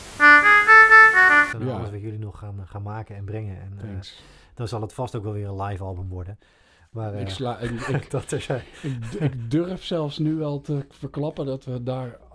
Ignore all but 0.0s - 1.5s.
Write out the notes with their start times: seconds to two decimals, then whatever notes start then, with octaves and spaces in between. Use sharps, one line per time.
0.21 D4
0.44 G#4
0.67 A4
0.90 A4
1.15 F#4
1.30 D4